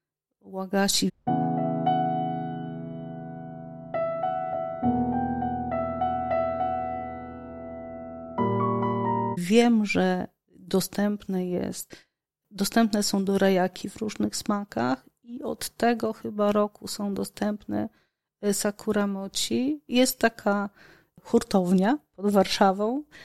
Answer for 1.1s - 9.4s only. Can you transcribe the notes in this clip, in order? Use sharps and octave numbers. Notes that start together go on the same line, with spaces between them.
C#3 E3 B3 F#5
E5
F#5
E5
F#5
E5
E2 B2 A#3 F#5
G5
F#5
E5
F#5
E5
F#5
A#2 G3 A#3 B5
C#6
B5
A#5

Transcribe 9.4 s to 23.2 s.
Wiem, że dostępne jest, dostępne są do rajaki w różnych smakach i od tego chyba roku są dostępne y, Sakura Mochi. Jest taka hurtownia pod Warszawą,